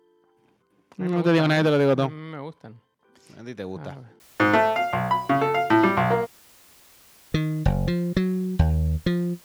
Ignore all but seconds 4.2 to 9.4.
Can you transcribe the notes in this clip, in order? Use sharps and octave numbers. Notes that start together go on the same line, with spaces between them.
G#2
A3
F5
B1
B5
C#3
A4
F5
A2
G3
B1
A#3
D#3
F#1
F3
F#3
D#2
F3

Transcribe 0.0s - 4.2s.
A mí me No te digo nada, te lo digo A todo. mí me gustan. A ti te gusta.